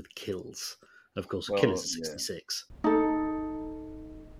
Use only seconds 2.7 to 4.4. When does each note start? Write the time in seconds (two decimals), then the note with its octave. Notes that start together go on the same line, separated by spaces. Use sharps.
2.84 D#4 A4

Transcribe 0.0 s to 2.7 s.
with kills. Of course, a kill Well, is a yeah. 66,